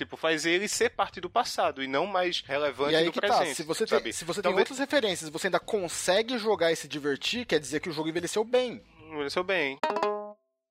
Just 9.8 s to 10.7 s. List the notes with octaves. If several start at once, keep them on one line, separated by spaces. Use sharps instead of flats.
D#4
G#3
E4
G#3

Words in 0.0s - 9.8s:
Tipo, faz ele ser parte do passado e não mais relevante E aí no que presente. tá, se você tem, sabe? se você tem outras referências e você ainda consegue jogar e se divertir, quer dizer que o jogo envelheceu bem. Envelheceu bem.